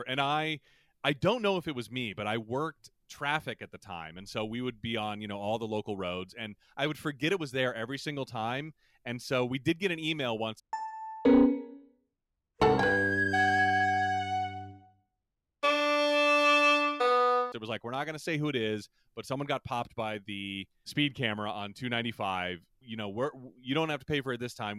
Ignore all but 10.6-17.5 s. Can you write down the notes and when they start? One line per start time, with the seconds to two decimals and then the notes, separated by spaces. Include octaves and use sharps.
10.73 A5
11.25 B3 C#4 G#4 A#4 B4
12.61 C2 G#2 A4 A#4 F#5 A5
12.79 G2 B4 G5 G6 G#6
13.34 F#5
15.64 D4
17.00 B3